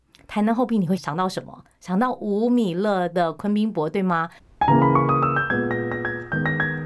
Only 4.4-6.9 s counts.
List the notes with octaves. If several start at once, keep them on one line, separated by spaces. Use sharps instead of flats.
G#5
C#3 E3 A#3 A#5
B5
C#6
D#6
E6
G6
A#2 G#3 B3 G#6
A#6
A#6
G#6
D#3 G#3 B3 G6
A#6
G#6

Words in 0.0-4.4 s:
台南后壁你会想到什么？想到五米勒的昆宾博对吗？